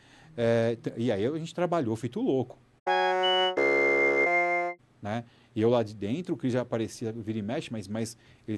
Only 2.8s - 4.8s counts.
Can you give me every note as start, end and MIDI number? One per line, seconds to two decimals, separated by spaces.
2.87 3.50 54
2.87 3.10 80
3.23 3.49 102
3.57 4.23 37
3.57 4.69 96
4.26 4.68 53